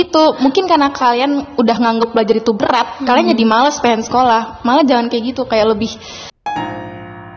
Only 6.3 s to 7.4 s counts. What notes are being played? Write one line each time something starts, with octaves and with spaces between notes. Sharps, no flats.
G#5
A#1 G#2 F3 A#5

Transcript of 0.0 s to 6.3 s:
gitu. Mungkin karena kalian udah nganggep belajar itu berat kalian jadi males pengen sekolah. Malah jangan kayak gitu kayak lebih